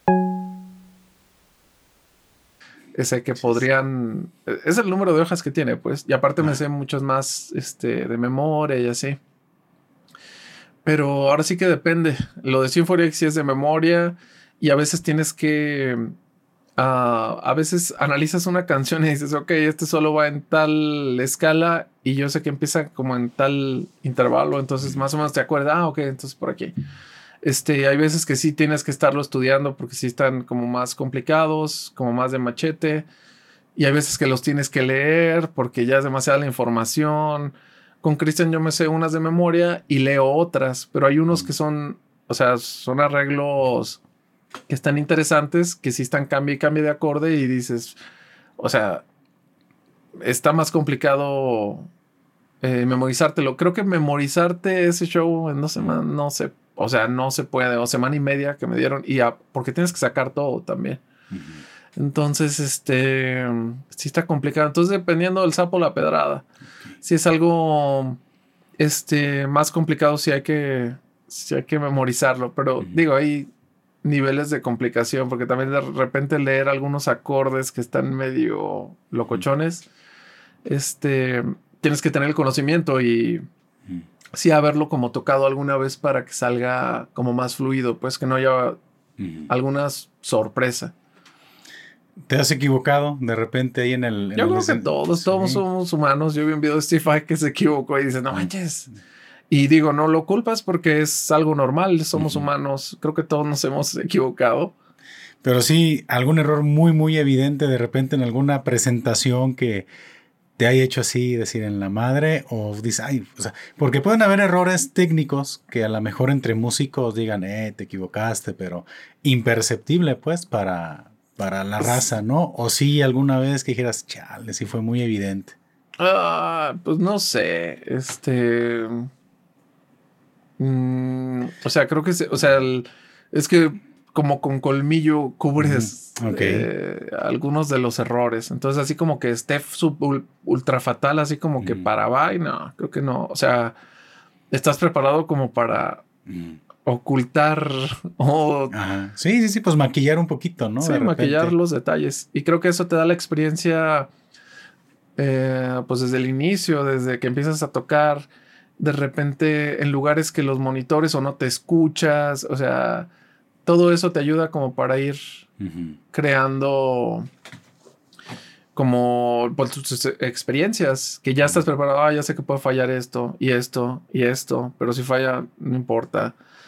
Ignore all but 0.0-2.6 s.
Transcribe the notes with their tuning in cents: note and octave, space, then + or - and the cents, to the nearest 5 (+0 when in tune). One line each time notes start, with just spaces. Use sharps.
F#3 +0 G#5 +0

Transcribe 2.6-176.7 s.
Ese que podrían. Es el número de hojas que tiene, pues. Y aparte me sé muchos más este, de memoria y así. Pero ahora sí que depende. Lo de Symphony X sí es de memoria. Y a veces tienes que Ah, a veces analizas una canción y dices, ok, este solo va en tal escala y yo sé que empieza como en tal intervalo, entonces más o menos te acuerdas, ah, ok, entonces por aquí. Este, hay veces que sí tienes que estarlo estudiando porque sí están como más complicados, como más de machete, y hay veces que los tienes que leer porque ya es demasiada la información. Con Christian yo me sé unas de memoria y leo otras, pero hay unos que son, o sea, son arreglos que están interesantes, que sí están cambio y cambio de acorde y dices, o sea, está más complicado eh, memorizártelo. Creo que memorizarte ese show en dos semanas, no sé, o sea, no se puede, o semana y media que me dieron, y porque tienes que sacar todo también. Entonces, este, sí está complicado. Entonces, dependiendo del sapo, la pedrada. Si es algo, este, más complicado, si hay que, si hay que memorizarlo. Pero digo, ahí niveles de complicación, porque también de repente leer algunos acordes que están medio locochones, este, tienes que tener el conocimiento y sí haberlo como tocado alguna vez para que salga como más fluido, pues que no haya alguna sorpresa. ¿Te has equivocado de repente ahí en el... Yo creo que todos, todos somos humanos. Yo vi un video de Steve que se equivocó y dice, no manches. Y digo, no lo culpas porque es algo normal, somos humanos, creo que todos nos hemos equivocado. Pero sí, algún error muy, muy evidente de repente en alguna presentación que te haya hecho así, decir en la madre, o dice, ay, o sea, porque pueden haber errores técnicos que a lo mejor entre músicos digan, eh, te equivocaste, pero imperceptible, pues, para, para la pues raza, ¿no? O sí, alguna vez que dijeras, chale, sí fue muy evidente. Ah, pues no sé, este... Mm, o sea, creo que, o sea, es que como con colmillo cubres eh, algunos de los errores. Entonces, así como que Steph ultra fatal, así como que para va y no, creo que no. O sea, estás preparado como para ocultar o... Sí, sí, sí, pues maquillar un poquito, ¿no? Sí, maquillar los detalles. Y creo que eso te da la experiencia, eh, pues desde el inicio, desde que empiezas a tocar, de repente en lugares que los monitores o no te escuchas, o sea todo eso te ayuda como para ir creando como pues, tus experiencias, que ya estás preparado, ah, ya sé que puede fallar esto y esto y esto, pero si falla, no importa.